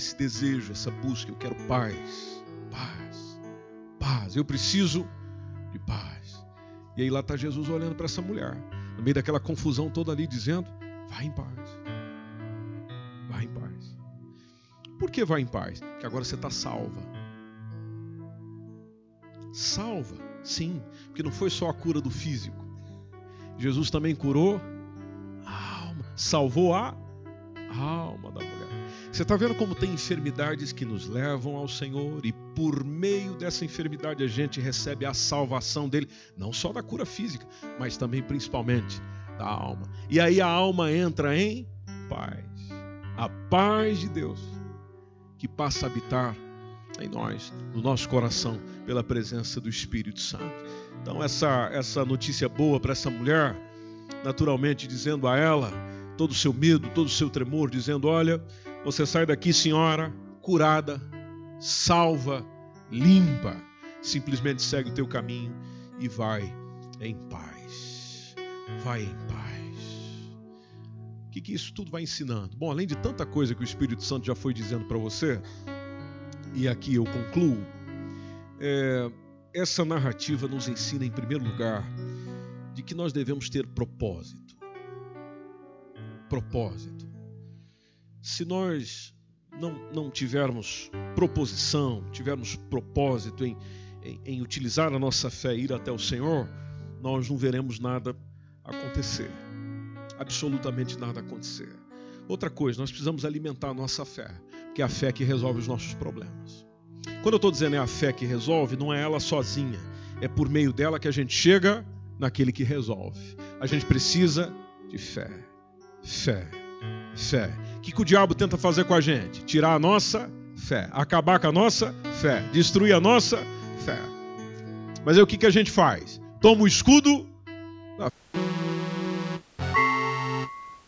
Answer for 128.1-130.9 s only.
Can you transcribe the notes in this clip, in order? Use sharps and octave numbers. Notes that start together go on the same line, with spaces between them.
E3 F#3
F2 C3 F#5
C3 A4 A#5 C#6 B6 C7